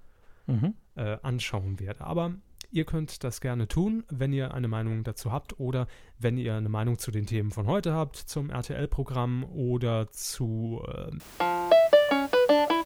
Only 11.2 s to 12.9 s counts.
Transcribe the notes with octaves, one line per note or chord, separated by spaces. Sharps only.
F3
E5
D5
C#4
B4
D4
E4